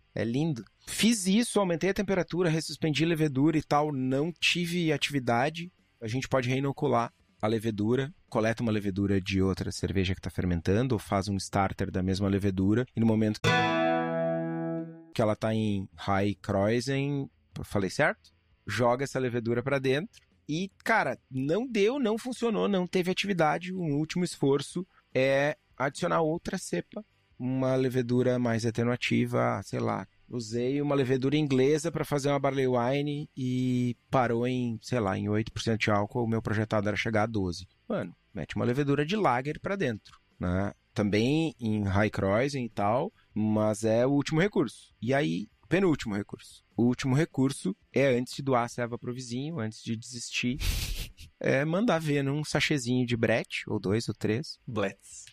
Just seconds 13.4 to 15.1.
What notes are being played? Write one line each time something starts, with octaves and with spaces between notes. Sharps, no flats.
E3 B3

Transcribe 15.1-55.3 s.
que ela está em high Kreuzen, falei certo? Joga essa levedura para dentro. E, cara, não deu, não funcionou, não teve atividade. O último esforço é adicionar outra cepa, uma levedura mais atenuativa, sei lá, Usei uma levedura inglesa para fazer uma barley wine e parou em, sei lá, em 8% de álcool. O meu projetado era chegar a 12. Mano, mete uma levedura de lager para dentro, né? Também em high e tal, mas é o último recurso. E aí, penúltimo recurso. O último recurso é antes de doar a serva pro vizinho, antes de desistir, é mandar ver num sachezinho de brete, ou dois ou três. Blets.